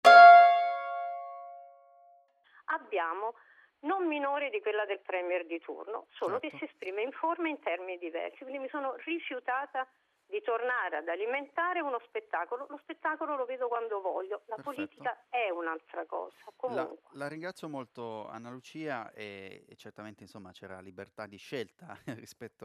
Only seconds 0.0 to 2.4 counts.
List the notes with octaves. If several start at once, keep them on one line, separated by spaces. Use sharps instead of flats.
C#5 F5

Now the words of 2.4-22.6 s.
abbiamo non minore di quella del Premier di turno, solo certo. che si esprime in forme e in termini diversi. Quindi mi sono rifiutata di tornare ad alimentare uno spettacolo. Lo spettacolo lo vedo quando voglio, la Perfetto. politica è un'altra cosa. La, la, ringrazio molto Anna Lucia e, e, certamente insomma c'era libertà di scelta rispetto